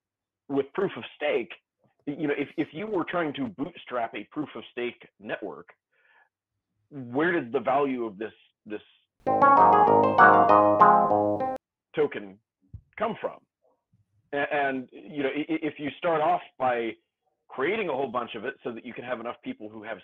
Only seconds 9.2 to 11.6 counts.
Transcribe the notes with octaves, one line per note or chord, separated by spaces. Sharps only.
G#1 C4
C#4
G#2 F#3 A#3 D#4
G#4
G#1 A#4
C5
G#2 F#3 A#3 F#5
F5
G#2 D#5
F3 G#3 C4
G#2
C4